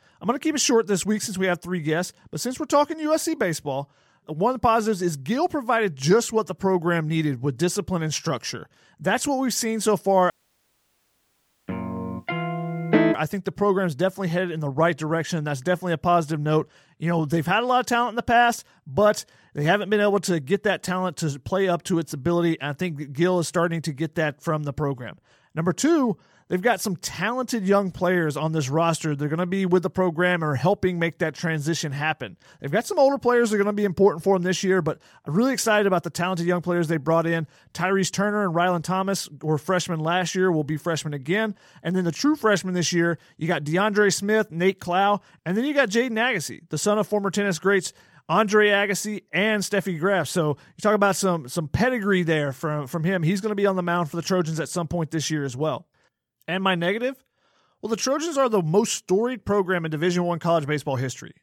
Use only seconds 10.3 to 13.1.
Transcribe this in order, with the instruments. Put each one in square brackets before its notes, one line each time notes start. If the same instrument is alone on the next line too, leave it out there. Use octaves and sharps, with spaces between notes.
[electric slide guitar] F#2 A#2
E3 F4 F5
[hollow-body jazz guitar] A3 D#4 E4